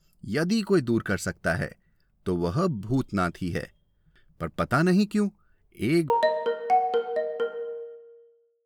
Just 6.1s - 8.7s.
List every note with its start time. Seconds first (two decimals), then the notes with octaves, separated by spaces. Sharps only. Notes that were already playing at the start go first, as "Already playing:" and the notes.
Already playing: A#4 A#5
6.23 D#5
6.46 A#4
6.70 F#5
6.94 A#4
7.16 D#5
7.40 A#4